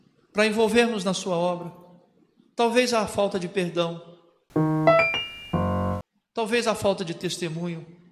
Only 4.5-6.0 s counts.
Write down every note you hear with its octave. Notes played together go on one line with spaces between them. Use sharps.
D#3
E5
D7
F7
F#1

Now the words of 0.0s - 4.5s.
para envolvermos na Sua obra. Talvez a falta de perdão,